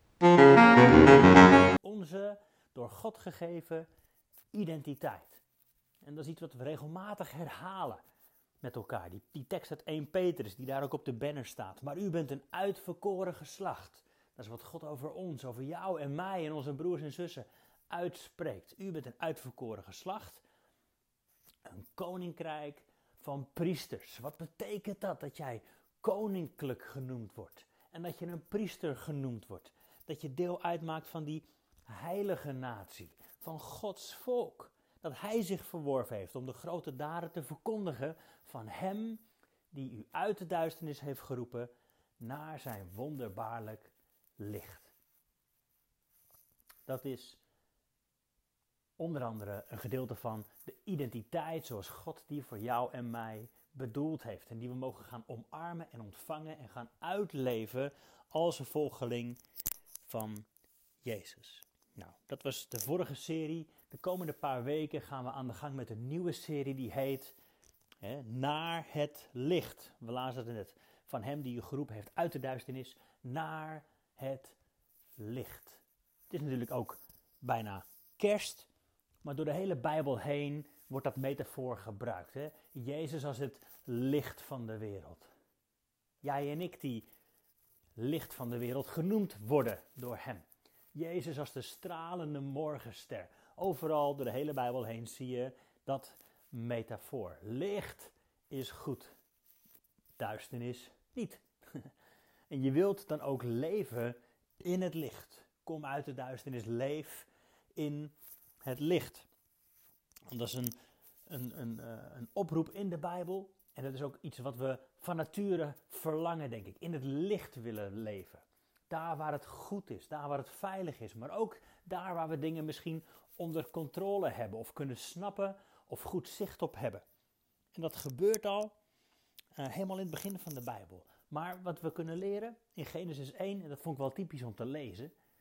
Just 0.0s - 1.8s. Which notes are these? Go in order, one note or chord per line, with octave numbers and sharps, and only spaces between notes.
F3
C#3
A#3
B2
D#2
C#3
F#2
F#2
C#4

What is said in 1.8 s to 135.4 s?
onze door God gegeven identiteit. En dat is iets wat we regelmatig herhalen met elkaar. Die, die tekst uit 1 Petrus, die daar ook op de banner staat. Maar u bent een uitverkoren geslacht. Dat is wat God over ons, over jou en mij en onze broers en zussen uitspreekt. U bent een uitverkoren geslacht, een koninkrijk van priesters. Wat betekent dat? Dat jij koninklijk genoemd wordt. En dat je een priester genoemd wordt. Dat je deel uitmaakt van die heilige natie, van Gods volk. Dat Hij zich verworven heeft om de grote daden te verkondigen van Hem die u uit de duisternis heeft geroepen naar zijn wonderbaarlijk licht. Dat is onder andere een gedeelte van de identiteit zoals God die voor jou en mij bedoeld heeft. En die we mogen gaan omarmen en ontvangen en gaan uitleven als een volgeling van Jezus. Nou, dat was de vorige serie. De komende paar weken gaan we aan de gang met een nieuwe serie die heet hè, Naar het licht. We lazen het net. Van hem die je geroepen heeft uit de duisternis naar het licht. Het is natuurlijk ook bijna kerst. Maar door de hele Bijbel heen wordt dat metafoor gebruikt. Hè? Jezus als het licht van de wereld. Jij en ik die licht van de wereld genoemd worden door Hem. Jezus als de stralende morgenster. Overal door de hele Bijbel heen zie je dat metafoor. Licht is goed. duisternis niet. en je wilt dan ook leven in het licht. Kom uit de duisternis, leef in het licht. Want dat is een, een, een, eh, een oproep in de Bijbel. En dat is ook iets wat we van nature verlangen, denk ik. In het licht willen leven. Daar waar het goed is, daar waar het veilig is. Maar ook daar waar we dingen misschien onder controle hebben. Of kunnen snappen of goed zicht op hebben. En dat gebeurt al uh, helemaal in het begin van de Bijbel. Maar wat we kunnen leren in Genesis 1, en dat vond ik wel typisch om te lezen,